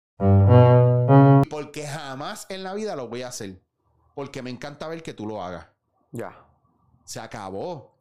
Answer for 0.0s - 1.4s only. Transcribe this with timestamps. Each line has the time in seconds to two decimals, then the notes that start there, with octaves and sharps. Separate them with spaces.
0.20 G2
0.48 B2
1.08 C#3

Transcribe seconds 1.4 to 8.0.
porque jamás en la vida lo voy a hacer. Porque me encanta ver que tú lo hagas. Ya. Se acabó.